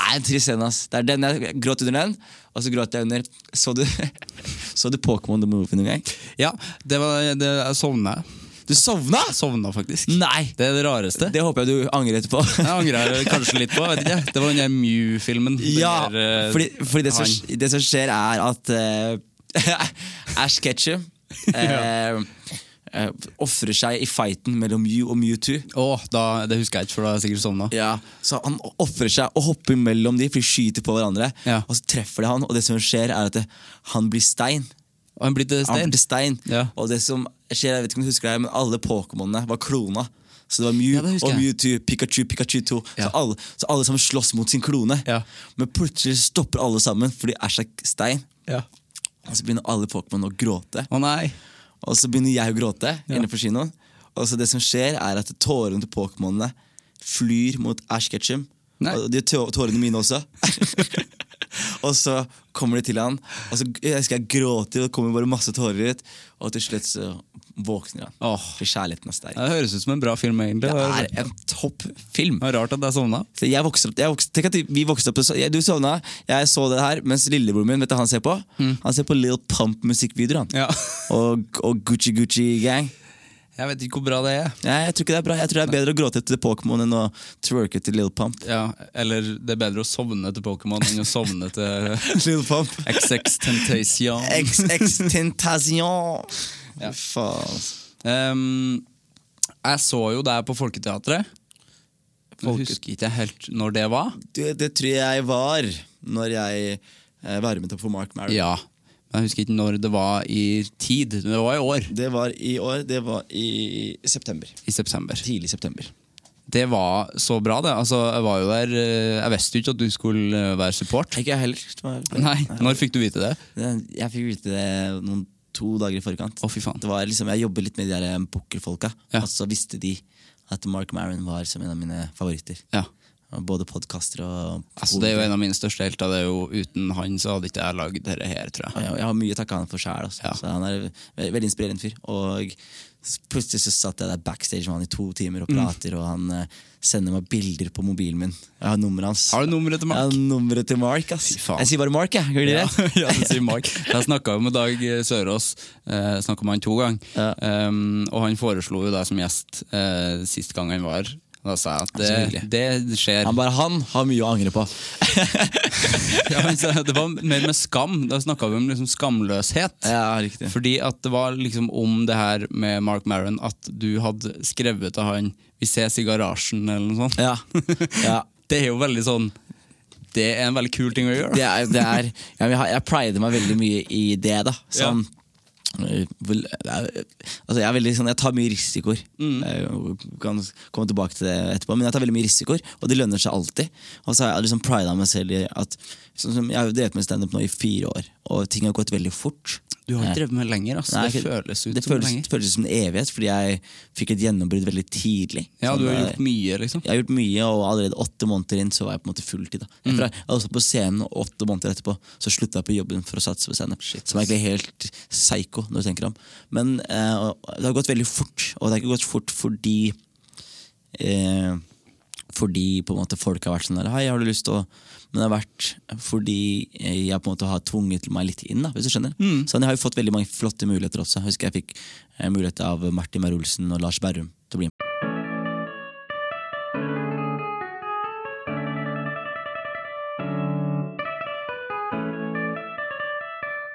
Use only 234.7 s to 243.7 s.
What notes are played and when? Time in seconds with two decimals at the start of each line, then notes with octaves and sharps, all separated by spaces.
234.81 D5
235.02 E3 A3 C#4 C#5
235.16 E5
235.24 D5
235.45 D5
235.67 C#5
236.10 D5
236.31 E5
236.53 D5
236.74 D3 A3 C#4 B4
236.82 C#5
236.89 B4
236.96 G#4
237.11 A4
237.18 G#4
237.39 G#4
237.61 F#4
237.82 G#4
238.04 A4
238.25 C#5
238.47 D3 A3 C#4 D5
238.57 E5
238.67 D5
238.76 E5
238.86 D5
238.96 E5
239.06 D5
239.16 E5
239.26 D5
239.36 E5
239.46 D5
239.55 E5
239.65 D5
239.75 E5
239.85 D5
240.19 D3 F#3 C#4 E5
240.99 D5
241.05 E5
241.21 E5
241.27 D5
241.49 B4
241.70 G#4
241.92 E3 A3 C#4 B4
242.13 C#5
242.35 D5
242.56 E5
242.78 D5
242.91 C#5
243.00 D5
243.21 E5
243.43 D5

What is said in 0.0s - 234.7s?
Nei, en trist scene, ass. Det er den jeg gråt under den, og så gråt jeg under Så du, så du Pokémon The Movie noen gang? Ja, det var det, jeg sovna. Du sovna?! Jeg sovna faktisk. Nei! Det er det rareste. Det håper jeg du angrer etterpå. Jeg angrer kanskje litt på. Vet ikke. Det var den der Mew-filmen. Ja, der, eh, fordi, fordi det, som, det som skjer er at uh, Ash Ketchum uh, uh, ofrer seg i fighten mellom Mew og Mewtwo. Åh, da, det husker jeg ikke, for da har jeg sikkert sovna. Ja, så Han ofrer seg og hopper mellom de, for de skyter på hverandre. Ja. Og så treffer de han, og det som skjer, er at det, han blir stein. Og han blir til stein. blir stein. Ja. Og det som skjer, jeg vet ikke om du husker det, men alle Pokémonene var klona. Så det var Mew Ja, det og. Mewtwo, Pikachu, Pikachu 2. Ja. Så, alle, så alle sammen slåss mot sin klone. Ja. Men plutselig stopper alle sammen fordi Ash er stein. Ja. Og så begynner alle Pokémon å gråte. Å nei. Og så begynner jeg å gråte inne på kinoen. Og så det som skjer, er at tårene til Pokémonene flyr mot Ash Ketchum. Nei. Og de tårene mine også. og så kommer de til han, og så jeg skal jeg gråte, og det kommer bare masse tårer ut. Og til slutt så våkner han. Åh. For kjærligheten er sterk. Det høres ut som en bra film, egentlig. Det Det er en topp film. Det er rart at jeg sovna. Så jeg vokste opp, jeg vokste, tenk at vi vokste opp Du sovna, jeg så det her, mens lillebroren min vet du han ser på? Han ser på Lil Pump-musikkvideoer. Ja. Og, og Gucci Gucci Gang. Jeg vet ikke hvor bra det er. Nei, jeg tror ikke det er bra. Jeg tror det er bedre å gråte etter Pokémon enn å twerke til Lil Pump. Ja, Eller det er bedre å sovne til Pokémon enn å sovne til Lil Pump. XX Tentation. XX Tentation. Ja. Faen. Um, jeg så jo deg på Folketeatret. Jeg Folket- husker ikke helt når det var. Det, det tror jeg var når jeg eh, varmet opp for Mark Maron. Ja, men jeg husker ikke når det var i tid. Det var i år. Det var i år. Det var i september. I september. Tidlig september. Det var så bra, det. Altså, jeg var jo der eh, Jeg visste jo ikke at du skulle eh, være support. Ikke jeg heller. Nei, Når fikk du vite det? Det- Jeg fikk vite det noen to dager i forkant. Å, fy faen. Det var liksom, jeg jobber litt med de der bookerfolka, Ja. og så visste de at Mark Maron var som en av mine favoritter. Ja. Både podkaster og Altså, det er jo en av mine største helter. Det er jo Uten han så hadde ikke jeg lagd dette her, tror jeg. Jeg, jeg har mye å takke han for sjæl. Ja. Så han er ve veldig inspirerende fyr. Og plutselig så satt jeg der backstage med han i to timer og prater, og han uh, sender meg bilder på mobilen min. Jeg har nummeret hans. Har du nummeret til Mark? Jeg har nummeret til Mark, ass. Jeg sier bare Mark, jeg. Ja, det? ja, du sier Mark. Jeg snakka med Dag Sørås, uh, snakka med han to ganger. Ja. Um, og han foreslo jo deg som gjest uh, sist gang han var. Da sa jeg at det, det skjer. Han bare Han har mye å angre på. Ja, det var mer med skam. Da snakka vi om liksom skamløshet. ja, riktig. Fordi at det var liksom om det her med Mark Maron at du hadde skrevet til han 'Vi ses i garasjen', eller noe sånt. Ja. ja. Det er jo veldig sånn Det er en veldig kul ting å gjøre. Det er, det er ja, jeg, jeg prider meg veldig mye i det, da. Sånn, er- altså jeg, er veldig, sånn, jeg tar mye risikoer. Jeg kan komme tilbake til det etterpå, men jeg tar veldig mye risikoer, og det lønner seg alltid. Og så har jeg liksom prida meg selv i at sånn Jeg har jo drevet med standup nå i fire år, og ting har gått veldig fort. Du har ikke drevet med lenger. Altså. Nei, det føles ut det som føles, lenger. det føles som en evighet, fordi jeg fikk et gjennombrudd veldig tidlig. Ja, Sånn, du har gjort mye, liksom. jeg har gjort mye, og allerede åtte måneder inn så var jeg på en måte fulltid. da Mm. Jeg var også på scenen, og åtte måneder etterpå så slutta jeg på jobben for å satse på standup. Som er egentlig helt psycho, når du tenker om. Men eh, det har gått veldig fort, og det har ikke gått fort fordi eh, Fordi på en måte folk har vært sånn der Hei, har du lyst til å Men det har vært fordi jeg på en måte har tvunget meg litt inn, da hvis du skjønner. Mm. Så jeg har jo fått veldig mange flotte muligheter også. Jeg husker jeg fikk eh, mulighet av Martin Meyer-Olsen og Lars Berrum til å bli